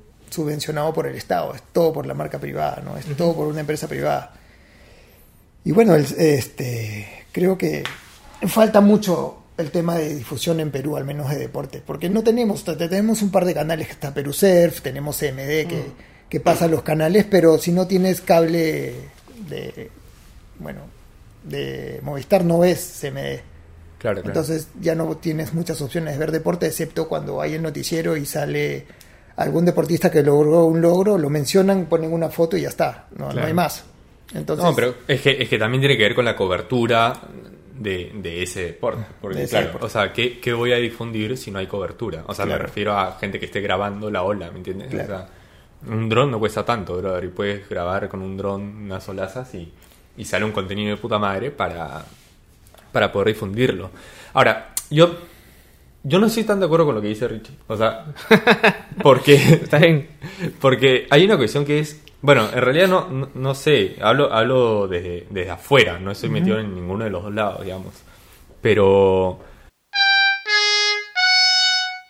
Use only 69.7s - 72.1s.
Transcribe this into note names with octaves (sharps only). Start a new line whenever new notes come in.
G5
G#4
F#5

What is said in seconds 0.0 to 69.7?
subvencionado por el Estado, es todo por la marca privada, ¿no? es todo por una empresa privada. Y bueno, el- este, creo que falta mucho el tema de difusión en Perú, al menos de deporte, porque no tenemos, te- tenemos un par de canales que está Perú Surf, tenemos CMD que, que pasa los canales, pero si no tienes cable de, bueno, de Movistar no ves CMD. Claro, claro. Entonces ya no tienes muchas opciones de ver deporte, excepto cuando hay el noticiero y sale algún deportista que logró un logro, lo mencionan, ponen una foto y ya está, no, hay más. Entonces, no, pero es que, es que también tiene que ver con la cobertura de, de ese deporte. Porque, De ese claro, deporte. o sea, ¿qué, qué voy a difundir si no hay cobertura? O sea, me refiero a gente que esté grabando la ola, ¿me entiendes? O sea, un dron no cuesta tanto, brother, y puedes grabar con un dron unas olazas y, y sale un contenido de puta madre para, para poder difundirlo. Ahora, yo, yo no estoy tan de acuerdo con lo que dice Richie. O sea, porque... Está bien. Porque hay una cuestión que es. Bueno, en realidad no, no, no sé, hablo, hablo desde, desde afuera, no estoy metido en ninguno de los dos lados, digamos. Pero,